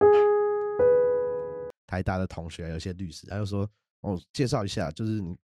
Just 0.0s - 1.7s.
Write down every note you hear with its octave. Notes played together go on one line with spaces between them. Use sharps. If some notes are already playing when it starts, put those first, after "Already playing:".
G#4
B4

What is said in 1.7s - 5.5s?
台大的同学，有些律师，他就说哦介绍一下，就是你。”